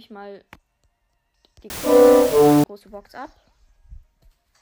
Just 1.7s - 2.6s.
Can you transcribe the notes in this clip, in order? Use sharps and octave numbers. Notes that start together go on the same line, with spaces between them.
B3 C4 D4 B4 D#5
D3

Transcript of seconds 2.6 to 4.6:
große Box ab.